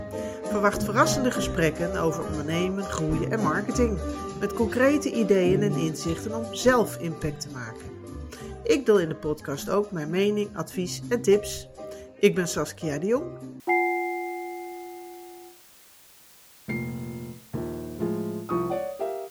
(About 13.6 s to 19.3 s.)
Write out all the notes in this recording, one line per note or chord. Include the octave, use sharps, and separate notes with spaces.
F4 F#5 G#5 C7
F1 A#2 C7
A#1 D#2
A2 F3 G#3
C2 F3 C#6 D#6
C#5 D5 F#5
G4 A#4 E5 F5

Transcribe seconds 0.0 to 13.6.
Verwacht verrassende gesprekken over ondernemen, groeien en marketing. Met concrete ideeën en inzichten om zelf impact te maken. Ik deel in de podcast ook mijn mening, advies en tips. Ik ben Saskia de Jong,